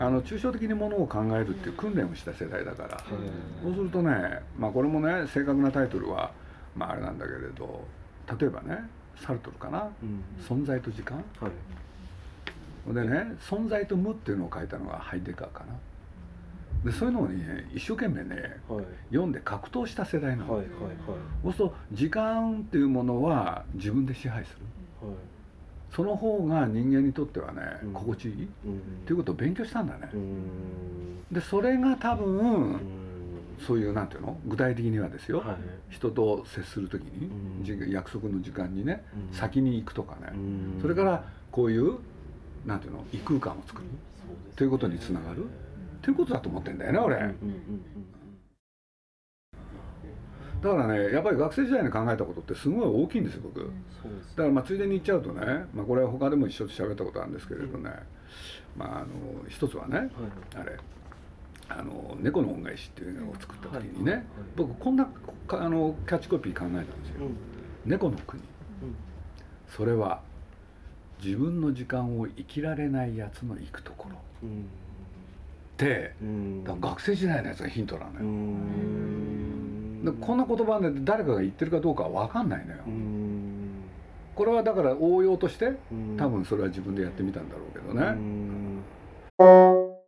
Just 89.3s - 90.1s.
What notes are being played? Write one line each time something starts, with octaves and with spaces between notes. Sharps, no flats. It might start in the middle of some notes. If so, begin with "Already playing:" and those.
F#3